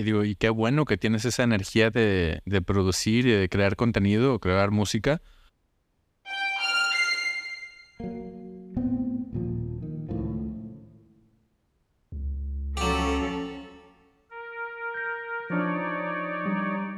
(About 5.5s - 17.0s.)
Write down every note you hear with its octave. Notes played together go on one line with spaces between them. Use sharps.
G5
F6
C7
F#3 A#3
A2 B3 C4
D#1 A#2 F3
D#3
C#2 A2 D#3 F3
C#2
F3 F#3 C#4 G4 A4
A#4
G6 A#6
F3 D4 D#4 C#5 D5
G3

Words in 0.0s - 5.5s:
Y digo, y qué bueno que tienes esa energía de, de producir y de crear contenido o crear música,